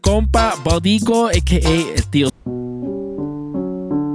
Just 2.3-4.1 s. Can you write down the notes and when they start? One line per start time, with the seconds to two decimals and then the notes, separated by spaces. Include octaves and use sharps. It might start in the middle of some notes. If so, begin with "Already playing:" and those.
2.46 B2
2.82 G3 C#4
3.18 D3
3.54 F#3 C#4
3.91 D3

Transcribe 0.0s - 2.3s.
compa Baudico aka el tío